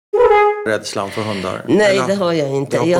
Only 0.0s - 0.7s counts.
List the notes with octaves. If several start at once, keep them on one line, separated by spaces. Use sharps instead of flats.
G#4
B4
A4
G#4